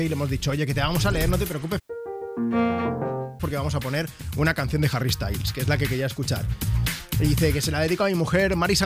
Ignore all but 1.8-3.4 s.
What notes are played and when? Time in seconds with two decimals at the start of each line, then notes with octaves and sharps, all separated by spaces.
1.89 A#4
2.06 G4
2.21 A#4
2.37 A#2
2.52 F2 A#3
2.70 F2
2.85 F1
3.01 C3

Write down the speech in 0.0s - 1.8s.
y le hemos dicho, oye, que te vamos a leer, no te preocupes